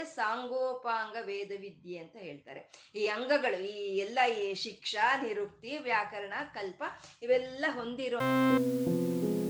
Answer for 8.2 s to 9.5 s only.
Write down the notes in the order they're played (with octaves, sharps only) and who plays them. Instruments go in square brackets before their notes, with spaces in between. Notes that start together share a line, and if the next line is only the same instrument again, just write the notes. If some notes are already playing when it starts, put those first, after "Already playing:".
Already playing: [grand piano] C3 [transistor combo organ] C4
[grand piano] B3
F3
G#3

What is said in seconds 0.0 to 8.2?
ಸಾಂಗೋಪಾಂಗ ವೇದ ವಿದ್ಯೆ ಅಂತ ಹೇಳ್ತಾರೆ. ಈ ಅಂಗಗಳು, ಈ ಎಲ್ಲ ಈ ಶಿಕ್ಷಾ ನಿರುಕ್ತಿ ವ್ಯಾಕರಣ, ಕಲ್ಪ ಇವೆಲ್ಲ ಹೊಂದಿರೋ